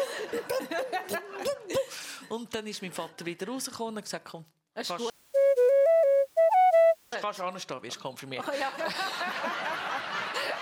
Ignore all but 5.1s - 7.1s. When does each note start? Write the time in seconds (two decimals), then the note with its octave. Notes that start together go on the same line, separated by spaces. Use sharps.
5.34 C#5
5.57 B4
5.69 C#5
5.86 E5
6.03 C#5
6.37 E5
6.51 A5
6.54 F#5
6.72 E5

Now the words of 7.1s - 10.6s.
du anstehen, wirst konfirmiert. Oh, ja. ja.